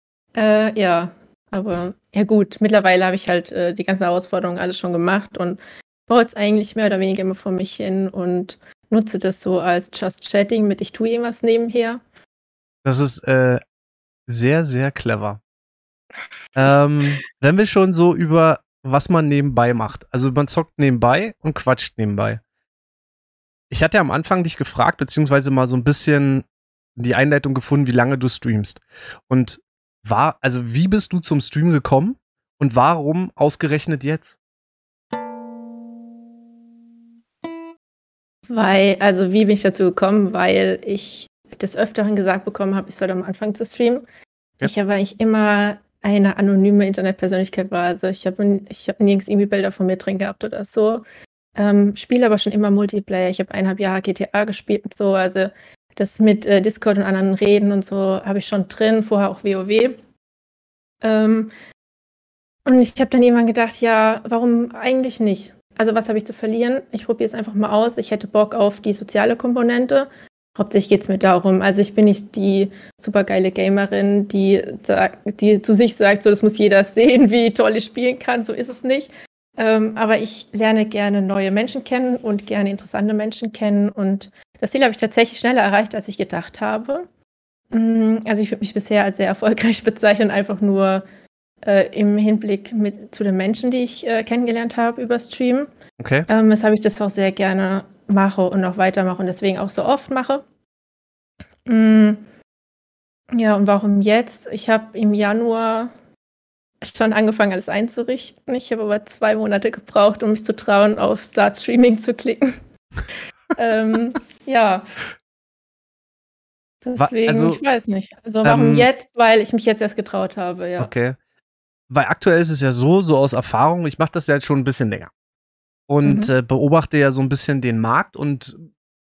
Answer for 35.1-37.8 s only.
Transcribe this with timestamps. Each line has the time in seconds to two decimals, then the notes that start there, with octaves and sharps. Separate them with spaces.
35.13 A#3 B4 D5 A5
37.44 E4